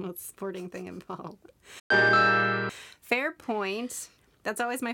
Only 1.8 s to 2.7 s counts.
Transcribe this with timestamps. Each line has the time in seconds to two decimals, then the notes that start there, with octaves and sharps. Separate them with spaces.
1.90 A#2 G3 A#3 D#4 G#4 G6
2.13 E6